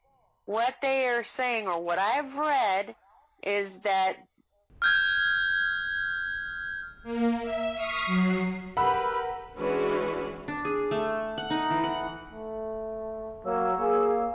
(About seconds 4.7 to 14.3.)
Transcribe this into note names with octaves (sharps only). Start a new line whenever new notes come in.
F6 G6 G#6
A#3
E5
C#6 D#6 F6 B6 C7
F#3 C7
G4 A#4 B4 F#5 B5 E6
E3 G#3 C#4 D4 F#4 B4
D4
G#4
A3
F#5
D#4
E3
F#5
A3
F#3 A#3 C#5 E6
A#3 G#4